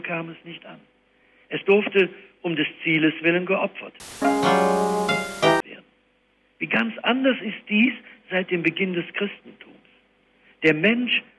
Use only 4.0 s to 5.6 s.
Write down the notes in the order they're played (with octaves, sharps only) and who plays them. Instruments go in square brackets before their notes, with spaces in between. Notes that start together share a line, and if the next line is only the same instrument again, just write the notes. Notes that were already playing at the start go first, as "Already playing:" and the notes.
[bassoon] G#3 [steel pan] C#4 F5
[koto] F#3 G3 F4
F5
[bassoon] E3 [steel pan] E4 D#5 [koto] G4 G5 A#5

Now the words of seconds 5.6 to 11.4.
werden. Wie ganz anders ist dies seit dem Beginn des Christentums. Der Mensch